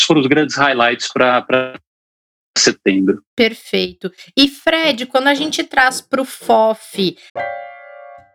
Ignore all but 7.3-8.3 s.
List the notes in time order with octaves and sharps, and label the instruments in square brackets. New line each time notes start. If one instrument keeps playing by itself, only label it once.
[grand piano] C#5 D5 F5 G5 G6 B6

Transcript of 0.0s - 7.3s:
foram os grandes highlights para setembro. Perfeito. E Fred, quando a gente traz para o FOF,